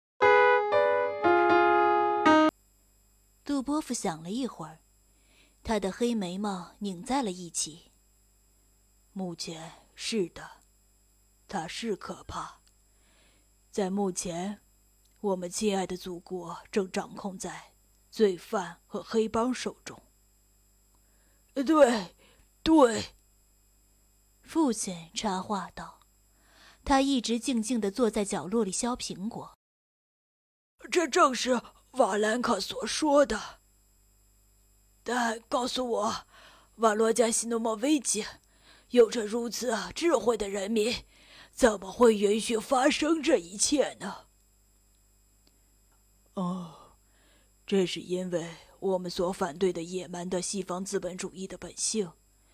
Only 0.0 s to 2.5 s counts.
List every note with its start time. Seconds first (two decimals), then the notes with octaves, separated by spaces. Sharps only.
0.22 G#4 B4
0.72 B4 D5
1.24 F4 G#4
1.49 F4
2.26 D#4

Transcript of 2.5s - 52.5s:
杜波夫想了一会儿，他的黑眉毛拧在了一起。目前是的，他是可怕。在目前，我们亲爱的祖国正掌控在罪犯和黑帮手中。对，对。父亲插话道。他一直静静地坐在角落里削苹果。这正是瓦兰卡所说的。但告诉我，瓦罗加西诺莫维奇，有着如此智慧的人民，怎么会允许发生这一切呢？哦，这是因为我们所反对的野蛮的西方资本主义的本性，